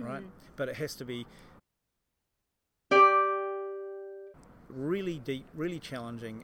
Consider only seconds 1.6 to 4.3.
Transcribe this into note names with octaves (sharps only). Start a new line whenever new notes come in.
G4 D5